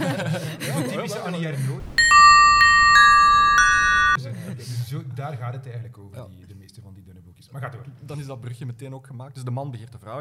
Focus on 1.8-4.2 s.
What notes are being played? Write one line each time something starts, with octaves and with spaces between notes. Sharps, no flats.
A#6
D6
A#6
G#6
F#6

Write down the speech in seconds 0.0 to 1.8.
Ja, typische Annie.